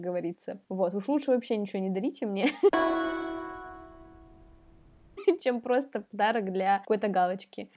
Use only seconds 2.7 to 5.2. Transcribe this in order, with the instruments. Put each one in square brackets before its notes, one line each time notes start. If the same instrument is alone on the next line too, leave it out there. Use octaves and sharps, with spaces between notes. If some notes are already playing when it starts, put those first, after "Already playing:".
[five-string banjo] E4 F#4